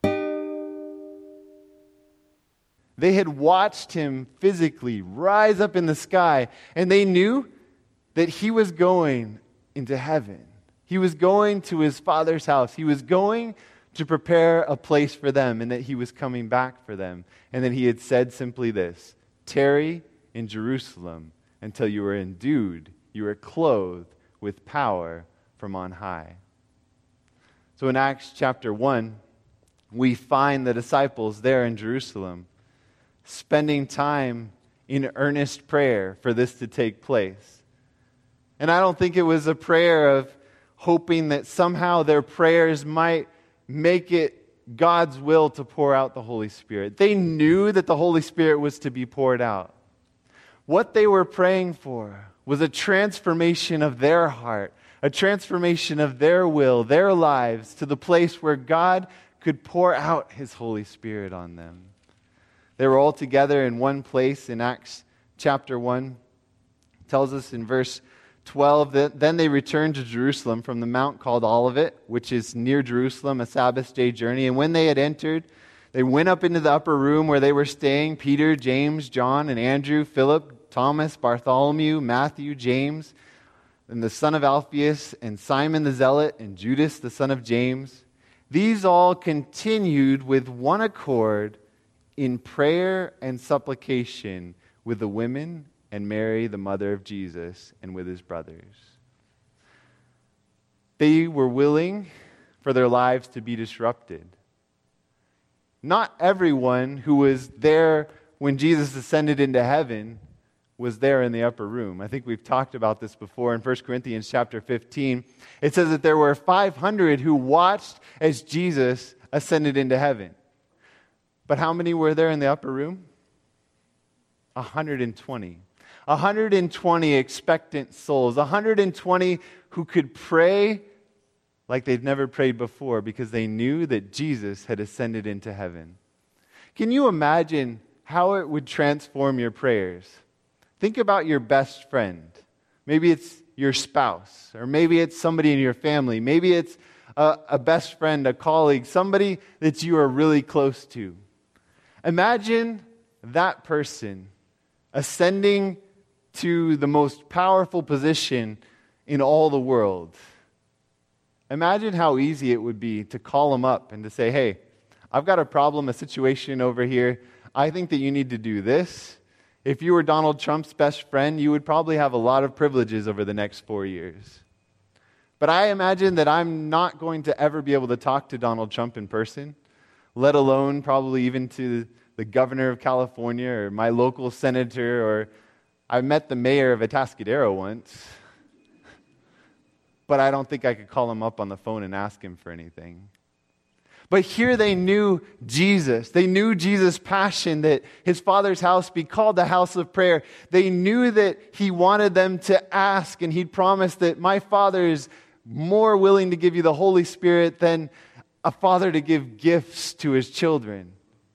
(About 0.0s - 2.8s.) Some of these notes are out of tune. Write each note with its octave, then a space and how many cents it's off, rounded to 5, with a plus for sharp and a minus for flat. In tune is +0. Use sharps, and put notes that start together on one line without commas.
D#4 -45 G4 +0 D#5 -35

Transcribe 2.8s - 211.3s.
they had watched him physically rise up in the sky, and they knew that he was going into heaven. He was going to his father's house. He was going to prepare a place for them, and that he was coming back for them. And that he had said simply this Tarry in Jerusalem until you are endued, you are clothed with power from on high. So in Acts chapter 1, we find the disciples there in Jerusalem spending time in earnest prayer for this to take place. And I don't think it was a prayer of hoping that somehow their prayers might make it God's will to pour out the Holy Spirit. They knew that the Holy Spirit was to be poured out. What they were praying for was a transformation of their heart, a transformation of their will, their lives, to the place where God could pour out his Holy Spirit on them. They were all together in one place in Acts chapter 1. It tells us in verse 12 that then they returned to Jerusalem from the mount called Olivet, which is near Jerusalem, a Sabbath day journey. And when they had entered, they went up into the upper room where they were staying Peter, James, John, and Andrew, Philip, Thomas, Bartholomew, Matthew, James and the son of Alphaeus, and Simon the Zealot, and Judas the son of James, these all continued with one accord in prayer and supplication with the women and Mary, the mother of Jesus, and with his brothers. They were willing for their lives to be disrupted. Not everyone who was there when Jesus ascended into heaven was there in the upper room. I think we've talked about this before in 1 Corinthians chapter 15. It says that there were 500 who watched as Jesus ascended into heaven. But how many were there in the upper room? 120. 120 expectant souls. 120 who could pray like they'd never prayed before because they knew that Jesus had ascended into heaven. Can you imagine how it would transform your prayers. Think about your best friend. Maybe it's your spouse, or maybe it's somebody in your family. Maybe it's a, a best friend, a colleague, somebody that you are really close to. Imagine that person ascending to the most powerful position in all the world. Imagine how easy it would be to call him up and to say, hey, I've got a problem, a situation over here. I think that you need to do this. If you were Donald Trump's best friend, you would probably have a lot of privileges over the next four years. But I imagine that I'm not going to ever be able to talk to Donald Trump in person, let alone probably even to the governor of California or my local senator, or I met the mayor of Atascadero once. but I don't think I could call him up on the phone and ask him for anything. But here they knew Jesus. They knew Jesus' passion that his father's house be called the house of prayer. They knew that he wanted them to ask, and he'd promised that my father is more willing to give you the Holy Spirit than a father to give gifts to his children.